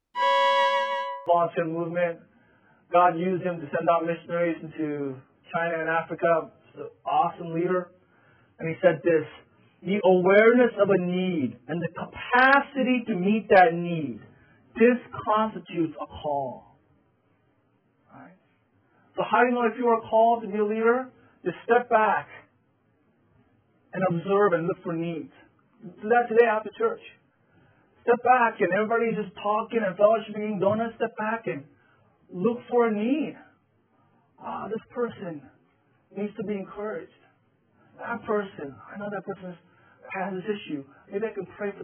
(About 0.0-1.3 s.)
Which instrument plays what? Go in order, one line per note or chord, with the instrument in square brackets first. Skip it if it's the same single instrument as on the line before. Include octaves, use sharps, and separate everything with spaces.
[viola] C#5 B5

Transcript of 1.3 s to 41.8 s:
volunteer movement. God used him to send out missionaries into China and Africa. An awesome leader. And he said this, the awareness of a need and the capacity to meet that need, this constitutes a call. Right? So how do you know if you are called to be a leader? Just step back and observe and look for needs. Do that today after church. Step back and everybody's just talking and fellowshipping, donuts. Step back and look for a need. Ah, this person needs to be encouraged. That person, I know that person has this issue. Maybe I can pray for